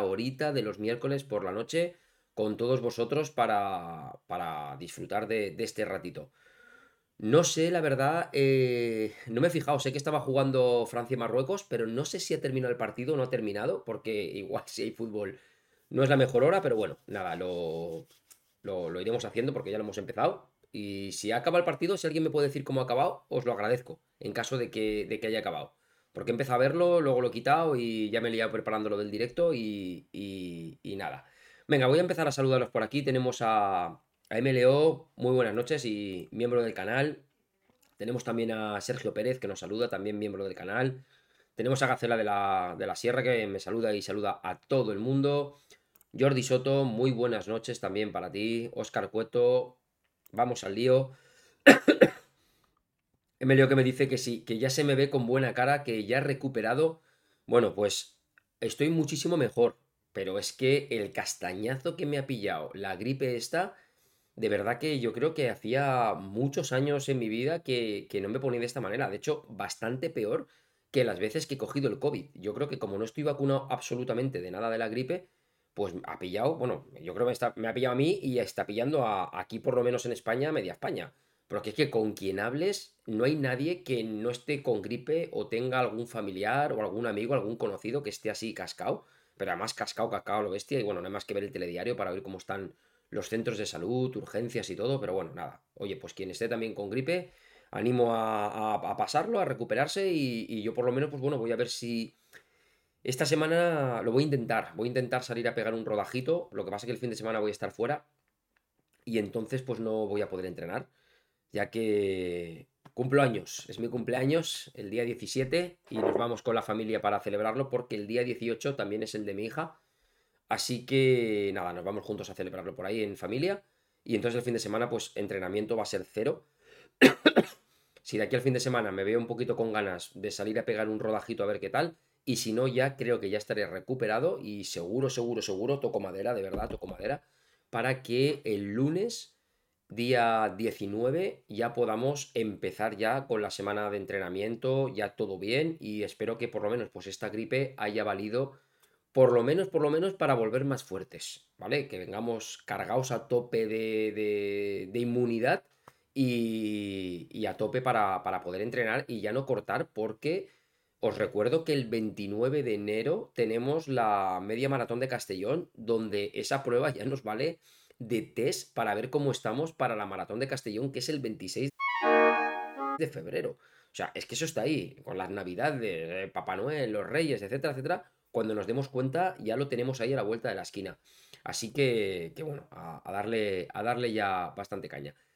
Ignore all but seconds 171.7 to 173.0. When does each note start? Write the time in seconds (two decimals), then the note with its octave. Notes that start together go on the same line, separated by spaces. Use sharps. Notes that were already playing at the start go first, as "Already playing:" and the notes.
171.80 C#6
171.88 B5
171.95 A#5
172.02 A#3 D#4 F#4 G#5
172.77 C#4 G#4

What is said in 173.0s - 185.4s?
de febrero. O sea, es que eso está ahí, con las navidades, de Papá Noel, los Reyes, etcétera, etcétera cuando nos demos cuenta ya lo tenemos ahí a la vuelta de la esquina. Así que, bueno, a, darle, a darle ya bastante caña.